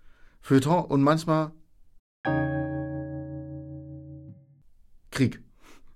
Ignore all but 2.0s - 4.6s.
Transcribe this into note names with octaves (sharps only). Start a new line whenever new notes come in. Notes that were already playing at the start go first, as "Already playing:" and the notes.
E2 C#3 D#4 C#5 G5 G#6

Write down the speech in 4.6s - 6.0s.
Krieg.